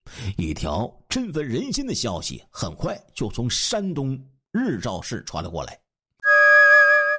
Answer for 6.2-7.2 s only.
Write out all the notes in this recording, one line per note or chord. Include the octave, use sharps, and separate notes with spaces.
D5 D#6 G#6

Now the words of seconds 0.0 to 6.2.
一条振奋人心的消息很快就从山东日照市传了过来。